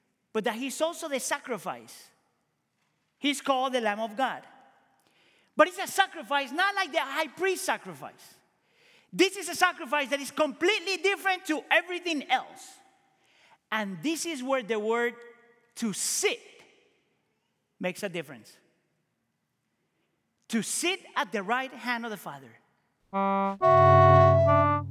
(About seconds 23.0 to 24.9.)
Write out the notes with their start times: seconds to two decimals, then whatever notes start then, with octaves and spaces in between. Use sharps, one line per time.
23.14 G3
23.62 G2 C#3 F#4 E5
24.47 D4